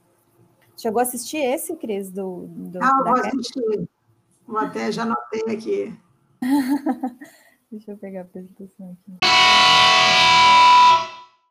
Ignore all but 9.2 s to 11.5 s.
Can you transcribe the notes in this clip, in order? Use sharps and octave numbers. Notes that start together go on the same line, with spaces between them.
E4 F#4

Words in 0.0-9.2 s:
Chegou a assistir esse, Cris, do, do Ah, vou assistir. Vou até, já anotei aqui. Deixa eu pegar a apresentação aqui.